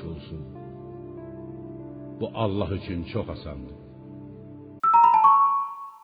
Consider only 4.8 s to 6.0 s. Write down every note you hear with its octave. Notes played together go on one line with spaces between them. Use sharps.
E6
A#5
B5
A5
C#6